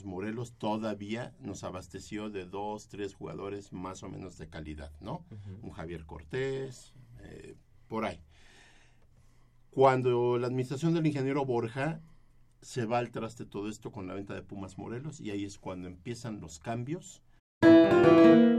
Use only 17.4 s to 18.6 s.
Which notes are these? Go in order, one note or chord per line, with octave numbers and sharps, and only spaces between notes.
E3 E4
G3
F4
E3
E4
A#3